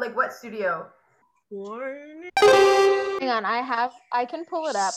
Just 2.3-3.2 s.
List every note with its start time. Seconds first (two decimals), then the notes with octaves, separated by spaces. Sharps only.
2.37 G5
2.42 G#4
2.48 C5
2.53 G4